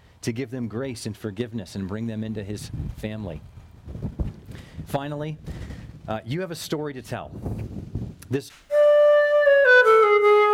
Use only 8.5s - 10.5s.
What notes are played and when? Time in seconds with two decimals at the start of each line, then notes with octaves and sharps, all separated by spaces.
8.71 D5
9.46 C#5
9.65 B4
9.84 A4
10.03 G#4
10.21 G#4